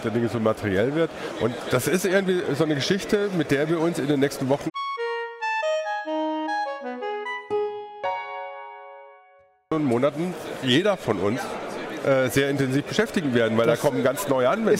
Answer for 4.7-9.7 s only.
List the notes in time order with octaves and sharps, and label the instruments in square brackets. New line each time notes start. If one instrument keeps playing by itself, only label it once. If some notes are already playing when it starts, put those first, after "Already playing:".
[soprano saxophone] C#6
A#4
A5
D#5
G#5
D#4
G#5
C#5
B3
G#4
B5
[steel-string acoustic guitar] G#4
[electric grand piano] C#5 F#5 A#5